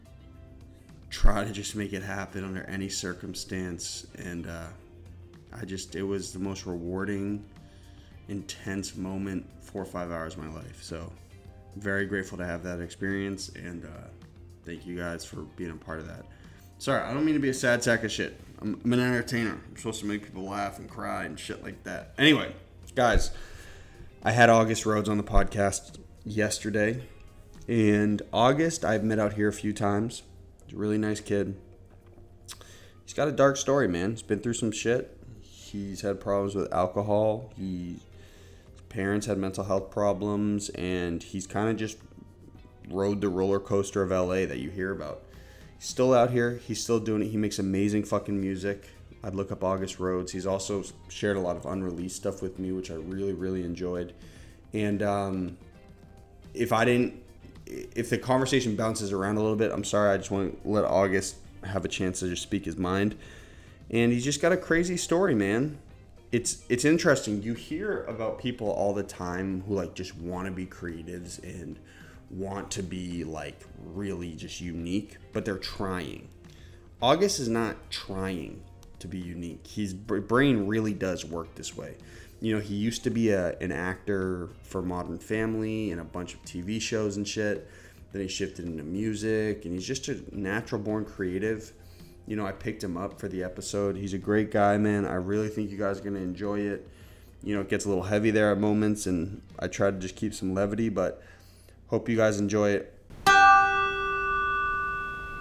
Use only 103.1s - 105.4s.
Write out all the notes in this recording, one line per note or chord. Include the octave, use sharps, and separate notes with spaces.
G4 D6 F#6